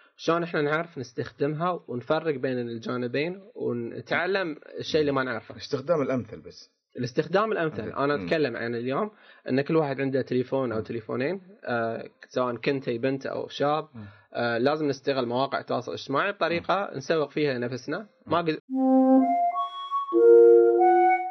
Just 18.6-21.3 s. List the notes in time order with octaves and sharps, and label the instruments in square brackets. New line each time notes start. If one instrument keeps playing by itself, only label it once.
[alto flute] C4
F5
C#6
[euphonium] F4 [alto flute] A#4
[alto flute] F#5